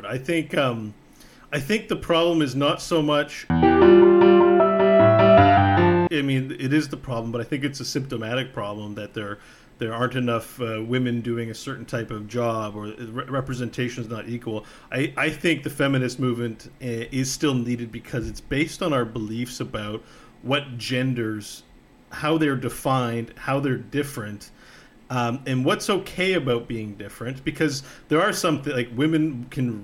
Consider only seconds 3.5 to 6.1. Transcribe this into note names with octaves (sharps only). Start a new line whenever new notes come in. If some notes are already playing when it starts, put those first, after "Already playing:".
Already playing: E2
E3 G4
G3 F4
G3
G3
G3
G3 E5
G3
A2
G3
E5
G2 F5
G2 G5
F3 A5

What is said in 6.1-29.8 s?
I mean, it is the problem, but I think it's a symptomatic problem that there there aren't enough uh, women doing a certain type of job or re- representation is not equal. I, I think the feminist movement uh, is still needed because it's based on our beliefs about what genders, how they're defined, how they're different, um, and what's okay about being different because there are some th- like women can